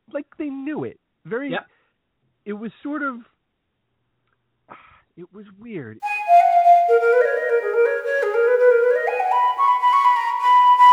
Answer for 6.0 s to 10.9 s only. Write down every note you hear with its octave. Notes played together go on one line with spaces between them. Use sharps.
G#5
F5
F#5
F5
F5
A#4
A#4
B4
D#5
C#5
D#5
A#4
G#4
A#4
C#5
C#5
G#4
A#4
B4
B4
A#4
B4
C#5
D#5
G#5
F#5
B5
C#6
B5
B5
C#6
B5
A#5
B5
B5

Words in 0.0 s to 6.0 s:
like they knew it. Very. Yep. It was sort of. It was weird.